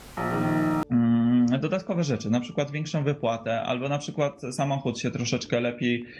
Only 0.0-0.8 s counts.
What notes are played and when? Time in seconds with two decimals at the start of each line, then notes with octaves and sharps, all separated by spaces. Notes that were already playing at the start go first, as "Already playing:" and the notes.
0.17 A#1
0.32 D#3 A#3